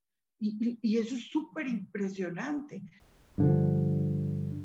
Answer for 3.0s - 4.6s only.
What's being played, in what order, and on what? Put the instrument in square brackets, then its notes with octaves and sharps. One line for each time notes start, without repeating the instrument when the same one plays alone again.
[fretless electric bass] G2 D3 F3